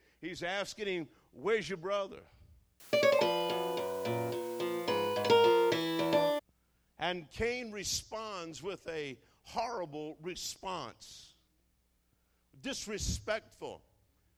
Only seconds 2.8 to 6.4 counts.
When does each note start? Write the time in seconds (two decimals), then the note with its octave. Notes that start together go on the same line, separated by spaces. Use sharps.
2.93 D5
3.03 C#5
3.12 C5
3.21 F3 B4
3.50 F#2
3.77 F#2
4.05 A#2
4.32 A#2
4.60 F3
4.88 G#2 B4
5.16 G#2
5.24 B4
5.30 A#4
5.44 F3
5.72 E3 E4
5.99 E2
6.13 D4